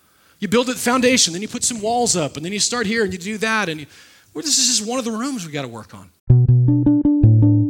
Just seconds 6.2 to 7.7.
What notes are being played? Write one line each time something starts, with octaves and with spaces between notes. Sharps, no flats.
B2
B2
D4
D4
D4
A2
D4